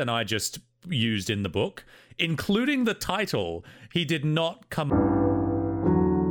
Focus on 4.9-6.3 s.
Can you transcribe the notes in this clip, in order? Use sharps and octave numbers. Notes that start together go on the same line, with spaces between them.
A1 G2 E3 G3
E2 D3 F#3